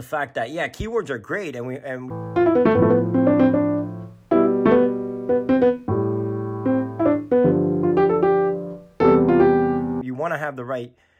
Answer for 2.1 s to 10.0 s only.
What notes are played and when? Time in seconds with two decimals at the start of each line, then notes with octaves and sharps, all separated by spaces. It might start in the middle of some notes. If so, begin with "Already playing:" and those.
Already playing: A2 E3
2.36 F4
2.46 E4
2.55 B3
2.65 A3
2.75 A2 B3
2.79 F3 A3
2.90 B3
3.14 C4
3.27 D4
3.39 C4
3.54 D4
4.31 B2 G3 E4
4.66 A3
4.71 B3
5.29 B3
5.49 C4
5.62 B3
5.88 A2 G3
6.65 C4
6.99 E4
7.05 D4
7.31 B3
7.44 G2 D3 F3
7.83 F4
7.97 G4
8.09 A4
8.22 G4
9.00 E2 C3 G3 A4
9.28 F4
9.40 G4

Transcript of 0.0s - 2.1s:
fact that, yeah, keywords are great and, we, and